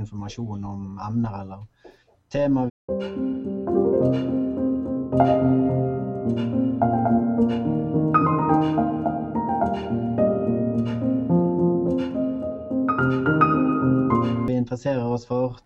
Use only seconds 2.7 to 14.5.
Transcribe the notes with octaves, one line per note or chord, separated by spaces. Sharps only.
G3 C5
C4
G3
F4
G3 G4
A#4
C5
C3 D#5
C4
C4
C4
C3 D#5
F5
D#5
C3
C3
G3
A#2
C4
A#2 F5
G5
A#2 F5
A#3
D#3
D#3
D#6
D#3 C6
A#5
D#3 G5
A#3 F5
A#3 F5
A#3 A#5
G5
G3 F5
A#2
G3 D#5
A#2
A#2
C4
F3
F3
C4 C5
C4 D#5
C4 D#5
C4
D#6
C3 F6
D#3 F6
D#6
C4
C3
A#2 C6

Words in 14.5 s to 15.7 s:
vi interesserer oss for,